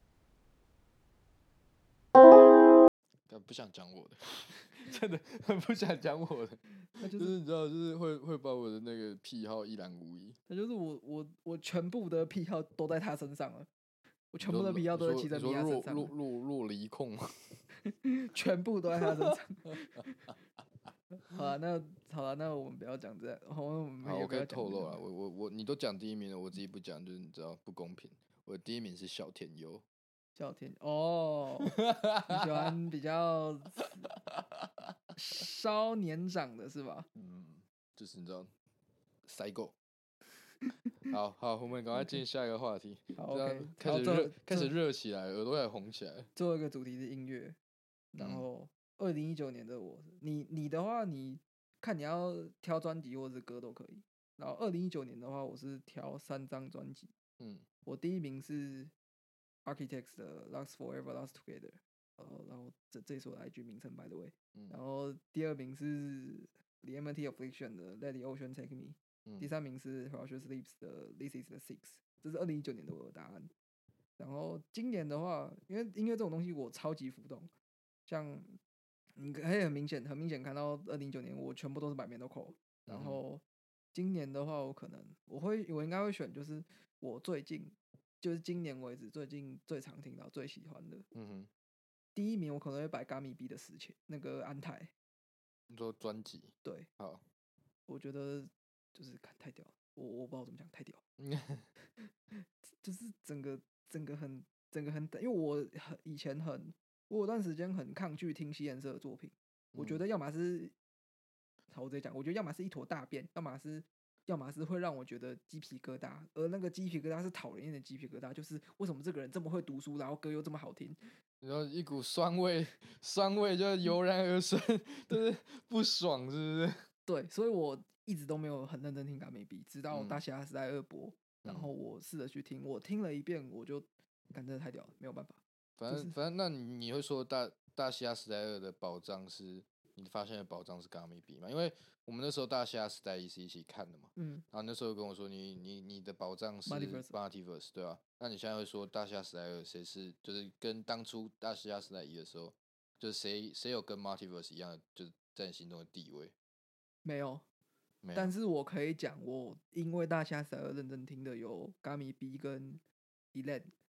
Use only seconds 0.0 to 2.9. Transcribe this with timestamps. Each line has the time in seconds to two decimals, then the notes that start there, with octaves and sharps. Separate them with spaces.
2.15 C4
2.23 E4
2.32 G#4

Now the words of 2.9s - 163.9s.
干不想讲我的，真的很不想讲我的，他就就是是你知道，就是会会把我的那个癖好一览无遗。他就是我我我全部的癖好都在他身上了，我全部的癖好都在你骑在米说身上了，若若若离控？全部都在他身上。好了，那好了，那我们不要讲这样，好，我们好，我可以透露了，我我我你都讲第一名了，我自己不讲，就是你知道不公平。我的第一名是小天优，小天哦，你喜欢比较稍年长的是吧？嗯，就是你知道，塞狗。好好，我们赶快进下一个话题，好开始热，开始热起来，耳朵也红起来。最后一个主题是音乐，然嗯后二零一九年的我，你你的话，你看你要挑专辑或者是歌都可以。然后二零一九年的话，我是挑三张专辑，嗯我第一名是 Architects 的《Last Forever Last Together》，呃，然后这这是我的 IG 名称，by the way。然嗯后第二名是 The Empty Affliction 的《Let the Ocean Take Me》，第嗯三名是 Rush Sleeps 的《This Is the Six》，这是二零一九年的我的答案。然后今年的话，因为音乐这种东西我超级浮动，像你可以很明显、很明显看到二零一九年我全部都是百面都扣，然后今年的话，我可能我会我应该会选就是我最近就是今年为止最近最常听到最喜欢的嗯哼，第一名，我可能会摆 Gami B 的事情那个安泰，你说专辑对。好，我觉得就是看太屌了，我我不知道怎么讲，太屌。就是整个整个很整个很，因为我很以前很，我有段时间很抗拒听西颜色的作品，我觉嗯得要么是，好我直接讲，我觉得要么是一坨大便，要么是要么是会让我觉得鸡皮疙瘩，而那个鸡皮疙瘩是讨人厌的鸡皮疙瘩，就是为什么这个人这么会读书，然后歌又这么好听，然后一股酸味，酸味就油然而生，就是不爽，是不是？对，所以我一直都没有很认真听嘎美比，直到嗯。大侠时代二播，然嗯。后我试着去听，我听了一遍，我就感真的太屌了，没有办法。就是反正反正，那你你会说大大西亚时代二的宝藏是 你发现的宝藏是 Gummy B 吗？因为 我们那时候大西亚时代一是一起看的嘛，嗯，然后那时候跟我说你你你的宝藏是 Multiverse 对吧、那你现在会说大虾时代二谁是就是跟当初大虾时代一的时候，就是谁谁有跟 Multiverse 一样的，就是在你心中的地位？没有，没有，但是我可以讲，我因为大虾时代二认真听的有 Gami B 跟 Elen，